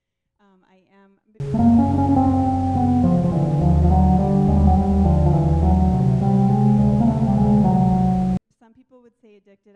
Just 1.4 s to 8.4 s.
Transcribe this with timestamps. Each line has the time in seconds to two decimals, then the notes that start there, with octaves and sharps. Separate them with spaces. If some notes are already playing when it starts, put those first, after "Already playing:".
Already playing: C#3
1.54 A3
1.59 F#2 A#3
1.79 C#4
1.89 C#3 D4
1.98 C#4
2.09 C#4
2.16 F#2 C4
2.45 F#2
2.75 C#3 B3
3.03 C#3 F3
3.24 F3
3.32 D3 E3
3.61 D#2 F3
3.84 F3
3.90 D3 F#3
4.18 D3 G3
4.48 D#2 G#3
4.57 G3
4.67 F#3
4.77 D#2 G3
5.05 D3 F3
5.26 F3
5.33 D#2 E3
5.62 D2 F#3
5.92 C3
6.21 C3 G3
6.49 C3 G#3
6.79 D2 G#3
7.00 A#3
7.07 C3 A3
7.27 G3
7.36 D2 G#3
7.64 C3 F#3
7.93 C2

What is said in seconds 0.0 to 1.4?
Um, I am,